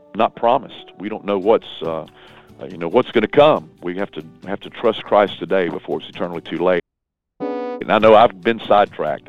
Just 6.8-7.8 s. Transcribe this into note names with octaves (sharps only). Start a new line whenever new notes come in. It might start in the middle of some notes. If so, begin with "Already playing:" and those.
B3 C#4 D4 G#4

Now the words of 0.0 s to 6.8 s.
not promised. We don't know what's uh, uh you know what's going to come. We have to have to trust Christ today before it's eternally too late.